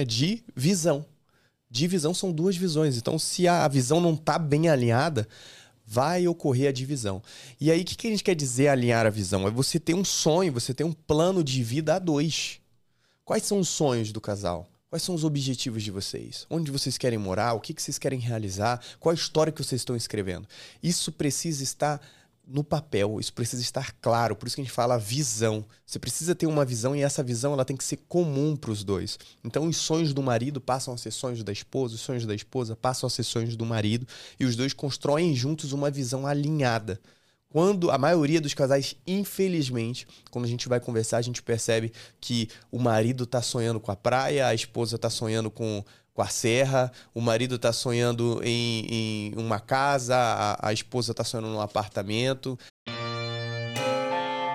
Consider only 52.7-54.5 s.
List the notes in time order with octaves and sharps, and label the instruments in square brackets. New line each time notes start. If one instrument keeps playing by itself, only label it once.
[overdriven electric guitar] A#2 [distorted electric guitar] D5
[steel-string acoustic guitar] C#3 C4 [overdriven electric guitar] G#5
[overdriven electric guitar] C5 F5 [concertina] A5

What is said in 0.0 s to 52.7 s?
De visão. Divisão são duas visões. Então, se a visão não está bem alinhada, vai ocorrer a divisão. E aí, o que, que a gente quer dizer alinhar a visão? É você ter um sonho, você ter um plano de vida a dois. Quais são os sonhos do casal? Quais são os objetivos de vocês? Onde vocês querem morar? O que, que vocês querem realizar? Qual a história que vocês estão escrevendo? Isso precisa estar no papel, isso precisa estar claro, por isso que a gente fala visão. Você precisa ter uma visão e essa visão ela tem que ser comum para os dois. Então, os sonhos do marido passam a ser sonhos da esposa, os sonhos da esposa passam a ser sonhos do marido, e os dois constroem juntos uma visão alinhada. Quando a maioria dos casais, infelizmente, quando a gente vai conversar, a gente percebe que o marido está sonhando com a praia, a esposa está sonhando com, com a serra, o marido está sonhando em, em, uma casa, a, a esposa está sonhando num apartamento,